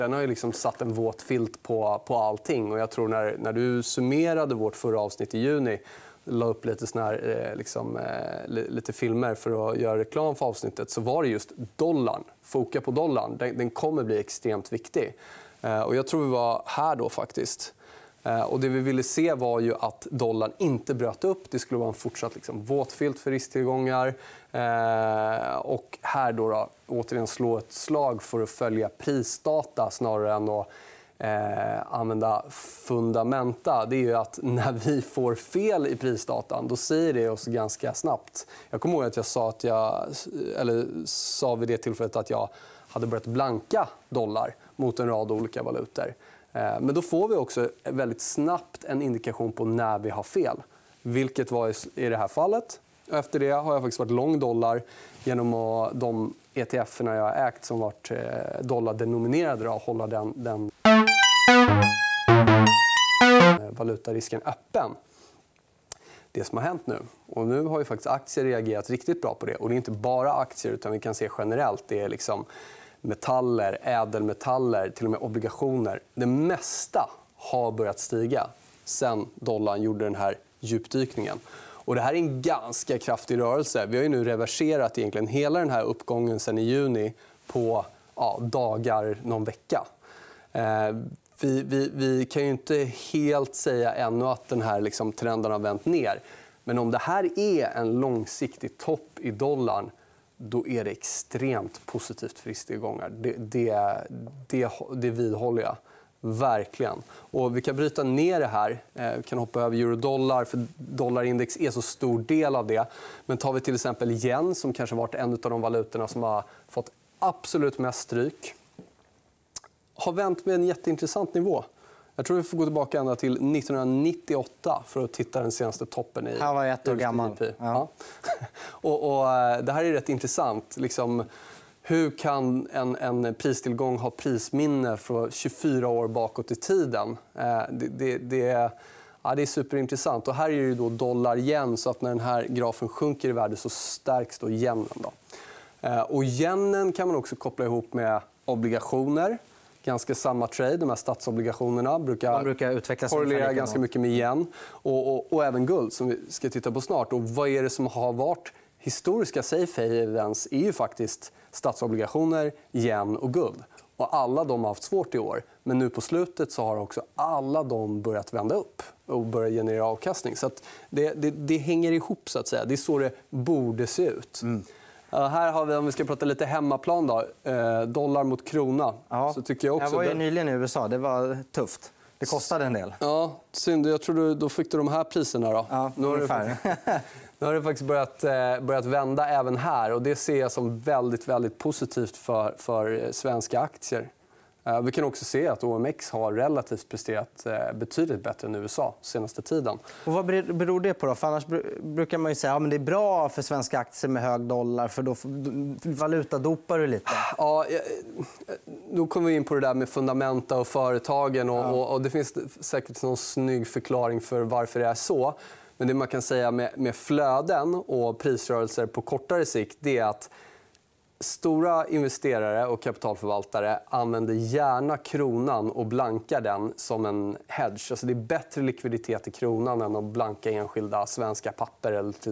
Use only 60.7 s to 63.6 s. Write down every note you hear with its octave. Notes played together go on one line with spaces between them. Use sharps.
A3
G5
B5
B3
G#2
G#5
A#2
A2
A#5
B5
B3
F3